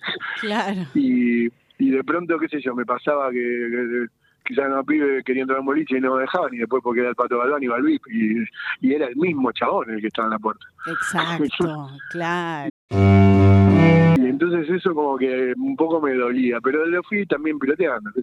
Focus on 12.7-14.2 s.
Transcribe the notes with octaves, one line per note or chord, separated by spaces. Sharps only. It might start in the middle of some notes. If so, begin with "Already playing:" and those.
G2
G2
E3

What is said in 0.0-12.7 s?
Claro. Y, y de pronto, qué sé yo, me pasaba que, que quizás no pibe quería entrar en boliche y no me dejaban, y después porque era el Pato Galván iba al VIP, y, y era el mismo chabón el que estaba en la puerta. Exacto, claro.